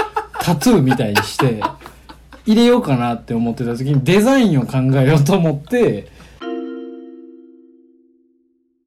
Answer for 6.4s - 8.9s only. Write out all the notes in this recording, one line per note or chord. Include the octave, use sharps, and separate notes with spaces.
C4 E4 F4 A#4 F5